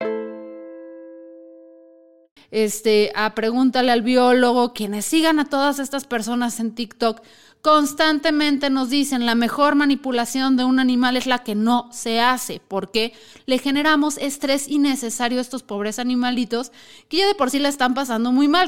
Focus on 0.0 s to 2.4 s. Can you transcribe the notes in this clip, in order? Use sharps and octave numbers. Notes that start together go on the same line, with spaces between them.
A3 E4 A4 C5